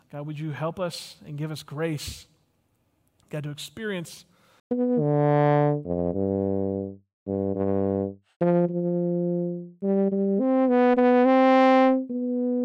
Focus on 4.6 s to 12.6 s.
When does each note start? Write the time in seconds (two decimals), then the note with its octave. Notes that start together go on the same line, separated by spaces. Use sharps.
4.71 B3
5.00 D3
5.85 F2
6.14 G2
7.27 G2
7.55 G2
8.41 F3
8.69 F3
9.83 G3
10.12 G3
10.40 C4
10.68 B3
10.97 B3
11.25 C4
12.10 B3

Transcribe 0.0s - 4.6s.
God, would you help us and give us grace, God, to experience